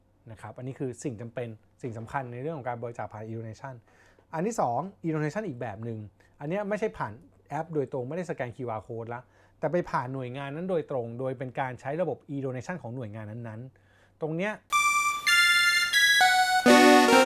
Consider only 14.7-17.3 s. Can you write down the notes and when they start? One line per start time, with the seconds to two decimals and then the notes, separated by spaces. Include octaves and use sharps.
14.73 D6
15.27 F6 A6 C7
15.93 G#6 B6
16.21 F#5
16.66 B3 D4 F#4
17.08 C4 A#4